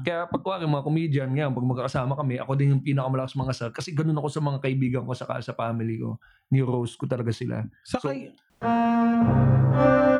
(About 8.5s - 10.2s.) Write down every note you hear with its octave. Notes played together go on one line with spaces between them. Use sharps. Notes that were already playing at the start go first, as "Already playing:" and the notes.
A#3
C2 G#2
C4 D4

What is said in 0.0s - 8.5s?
Kaya pag kuwari mga comedian ngayon, pag magkakasama kami, ako din yung pinakamalakas mangasar kasi ganun ako sa mga kaibigan ko saka sa family ko. Ni-roast ko talaga sila. Sa So, kay,